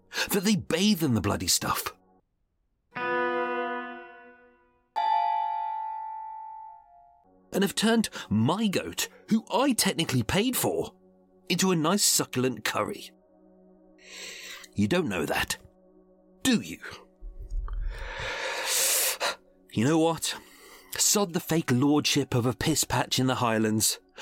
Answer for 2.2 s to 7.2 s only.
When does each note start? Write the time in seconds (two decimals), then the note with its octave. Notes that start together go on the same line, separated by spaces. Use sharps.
2.97 B3 F4 B4
4.96 F5 G#5 A5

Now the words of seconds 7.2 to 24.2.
and have turned my goat, who I technically paid for, into a nice succulent curry. You don't know that, do you? You know what? Sod the fake lordship of a piss patch in the Highlands,